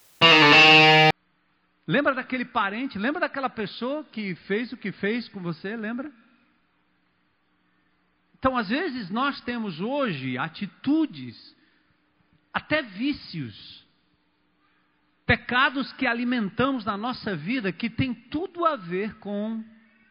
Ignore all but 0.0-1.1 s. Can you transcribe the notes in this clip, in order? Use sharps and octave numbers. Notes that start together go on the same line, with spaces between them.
E3
D#3
D3
D#3